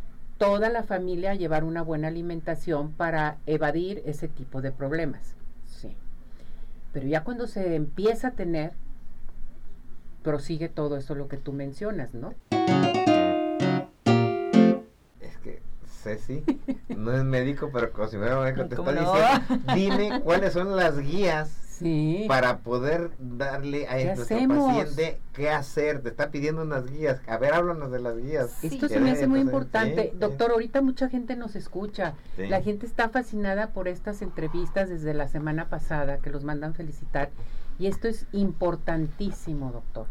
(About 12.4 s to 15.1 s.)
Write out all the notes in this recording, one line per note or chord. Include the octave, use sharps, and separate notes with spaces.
E4 F#4
C#3 F#3
F4
F#4
D#4 F4
F#2
C#3 F#3
A#2 F4 G4
F3 A3 C4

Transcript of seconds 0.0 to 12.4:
toda la familia a llevar una buena alimentación para evadir ese tipo de problemas. Sí. Pero ya cuando se empieza a tener, prosigue todo eso lo que tú mencionas, ¿no?